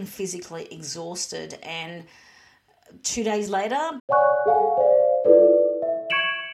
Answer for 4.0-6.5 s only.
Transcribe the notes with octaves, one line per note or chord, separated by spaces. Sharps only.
C#5 D5 F#5 G#5 C#6 F#6
G#4 A4 F5 F#5 G#5
C5 D5 F5
E4 F4 A4 B4 D5
E5
C#6 G#6 C#7 D7 E7 F#7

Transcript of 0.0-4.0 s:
and physically exhausted. And two days later,